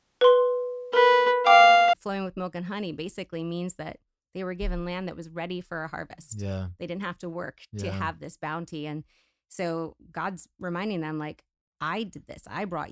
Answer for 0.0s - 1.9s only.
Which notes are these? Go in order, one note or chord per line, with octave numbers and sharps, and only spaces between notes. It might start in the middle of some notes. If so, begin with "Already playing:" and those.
B4 C6
A#4 B4
F5 G5 D6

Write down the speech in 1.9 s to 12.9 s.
flowing with milk and honey basically means that they were given land that was ready for a harvest. Yeah. They didn't have to work to have this bounty. And so God's reminding them, like, I did this, I brought